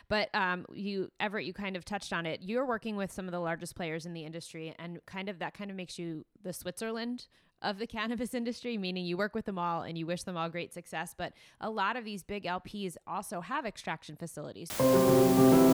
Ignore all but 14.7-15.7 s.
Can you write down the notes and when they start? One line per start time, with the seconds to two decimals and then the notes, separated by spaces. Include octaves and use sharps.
14.80 C3 C5
14.93 F#3 G4
15.08 C3 G4
15.23 F#3
15.37 C3 G4
15.52 E3 E4